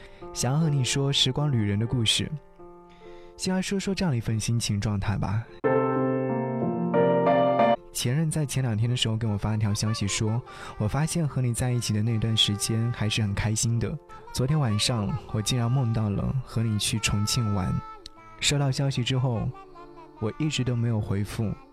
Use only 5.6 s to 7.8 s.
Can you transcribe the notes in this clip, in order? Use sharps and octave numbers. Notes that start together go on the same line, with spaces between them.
C3 A4 C5
C3
A#3
F3
C3 A#4 D5
C3 D5 F5
A#3 D5 F5